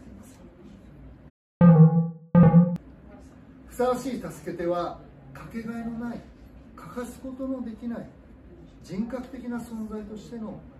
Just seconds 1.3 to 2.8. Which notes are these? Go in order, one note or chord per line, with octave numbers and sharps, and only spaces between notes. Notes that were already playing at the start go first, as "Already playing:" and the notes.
F3
E3
D#3
E3
F3
E3
F3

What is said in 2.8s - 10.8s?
ふさわしい助け手はかけがえのない欠かすことのできない人格的な存在としての